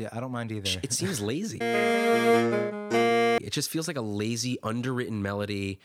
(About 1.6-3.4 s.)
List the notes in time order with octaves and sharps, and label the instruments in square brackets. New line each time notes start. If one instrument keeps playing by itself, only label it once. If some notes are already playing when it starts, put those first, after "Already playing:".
Already playing: [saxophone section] A#2 A#3
G#3
G#3
A#2
A#2
G#3
G#3
A#2 A#3
A#2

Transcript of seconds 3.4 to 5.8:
It just feels like a lazy, underwritten melody.